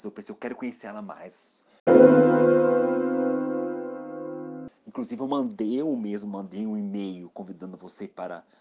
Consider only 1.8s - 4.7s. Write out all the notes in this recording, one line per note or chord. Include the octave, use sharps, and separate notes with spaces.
D#3 B3 C4 F4 B4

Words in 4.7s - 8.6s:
Inclusive, eu mandei, eu mesmo mandei um e-mail convidando você para